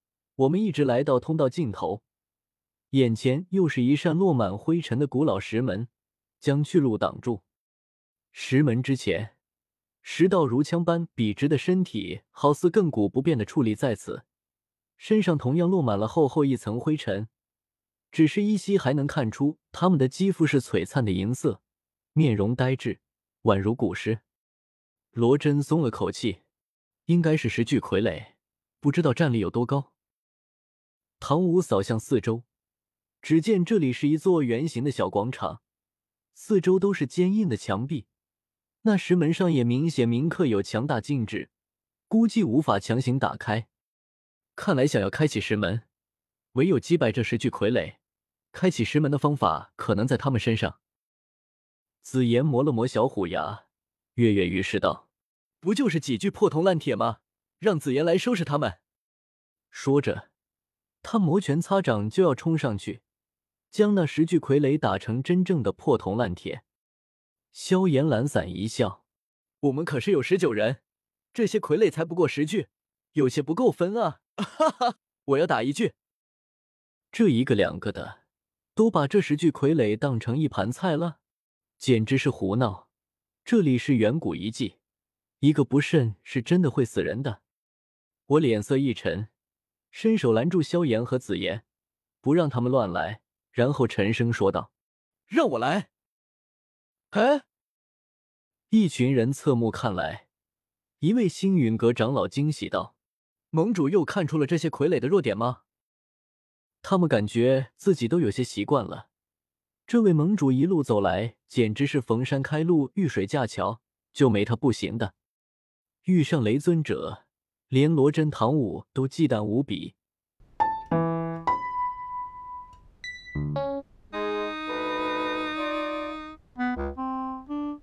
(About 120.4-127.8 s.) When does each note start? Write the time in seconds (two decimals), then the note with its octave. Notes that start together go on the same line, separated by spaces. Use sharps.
120.60 A5
120.91 E3
121.47 B5
123.04 B6
123.35 D2
123.56 C#4
124.13 G#3 D#4
124.68 D2 B4
125.57 F4 D5
126.58 B3
126.77 C#2
126.98 C4
127.49 D4